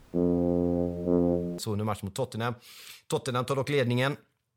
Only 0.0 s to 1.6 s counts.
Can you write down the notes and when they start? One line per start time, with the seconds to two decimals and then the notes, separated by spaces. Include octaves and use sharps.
0.15 F2
1.06 F2